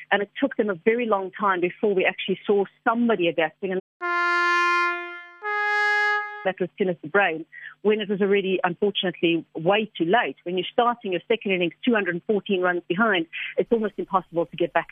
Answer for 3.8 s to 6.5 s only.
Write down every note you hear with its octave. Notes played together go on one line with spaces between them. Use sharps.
F4
G#4